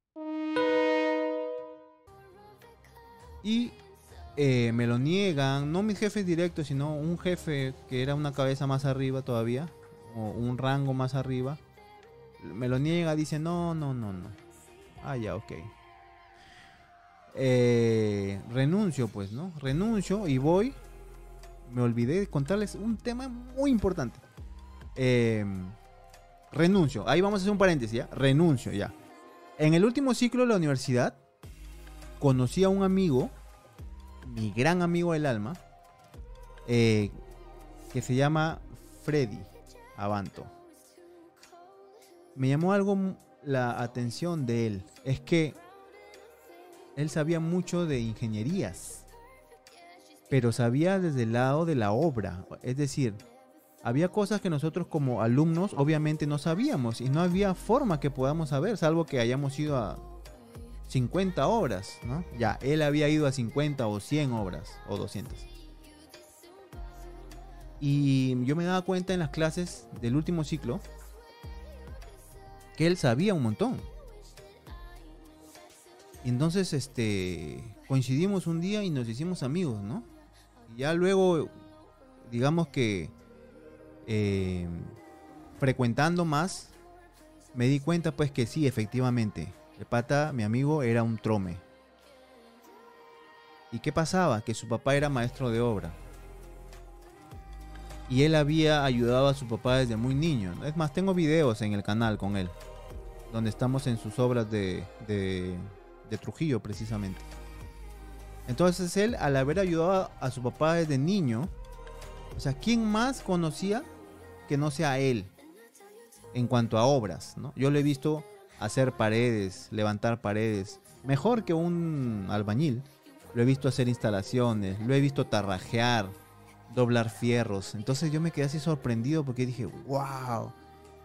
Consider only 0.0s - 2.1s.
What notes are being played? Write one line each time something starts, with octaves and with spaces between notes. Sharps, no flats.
D#4
B4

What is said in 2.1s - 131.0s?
Y eh, me lo niegan, no mis jefes directos, sino un jefe que era una cabeza más arriba todavía, o un rango más arriba. Me lo niega, dice, no, no, no, no. Ah, ya, ok. Eh, renuncio, pues, ¿no? Renuncio y voy. Me olvidé de contarles un tema muy importante. Eh, renuncio. Ahí vamos a hacer un paréntesis, ¿ya? Renuncio, ya. En el último ciclo de la universidad, conocí a un amigo, mi gran amigo del alma, eh, que se llama Freddy Avanto. Me llamó algo la atención de él. Es que él sabía mucho de ingenierías, pero sabía desde el lado de la obra. Es decir, había cosas que nosotros como alumnos obviamente no sabíamos y no había forma que podamos saber, salvo que hayamos ido a 50 obras, ¿no? Ya, él había ido a 50 o 100 obras o 200. Y yo me daba cuenta en las clases del último ciclo que él sabía un montón. Y entonces este coincidimos un día y nos hicimos amigos, ¿no? Y ya luego digamos que eh, frecuentando más, me di cuenta pues que sí, efectivamente, el pata, mi amigo, era un trome. ¿Y qué pasaba? Que su papá era maestro de obra. Y él había ayudado a su papá desde muy niño. Es más, tengo videos en el canal con él. Donde estamos en sus obras de, de, de Trujillo, precisamente. Entonces él, al haber ayudado a su papá desde niño, o sea, ¿quién más conocía que no sea él en cuanto a obras, ¿no? Yo lo he visto hacer paredes, levantar paredes, mejor que un albañil. Lo he visto hacer instalaciones, lo he visto tarrajear, doblar fierros. Entonces yo me quedé así sorprendido porque dije, wow.